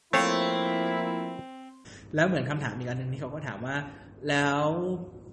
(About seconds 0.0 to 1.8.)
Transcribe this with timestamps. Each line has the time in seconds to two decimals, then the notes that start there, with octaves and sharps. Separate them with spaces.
0.13 F3 A3 A#3 C4 E4 C#5 F5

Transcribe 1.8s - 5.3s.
แล้วเหมือนคำถามอีกอันหนึ่งที่เขาก็ถามว่าแล้ว